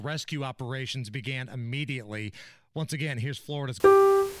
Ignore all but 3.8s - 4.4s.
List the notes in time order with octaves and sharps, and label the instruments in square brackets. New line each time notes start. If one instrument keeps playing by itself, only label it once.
[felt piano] G4